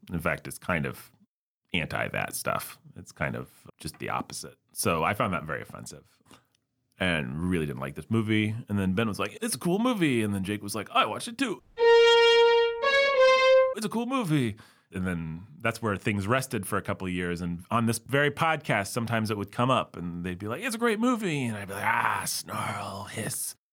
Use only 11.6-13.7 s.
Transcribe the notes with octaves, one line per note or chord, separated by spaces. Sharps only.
A#4
C#5
C5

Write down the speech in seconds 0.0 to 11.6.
In fact, it's kind of anti that stuff. It's kind of just the opposite. So I found that very offensive and really didn't like this movie. And then Ben was like, it's a cool movie. And then Jake was like, I watched it too.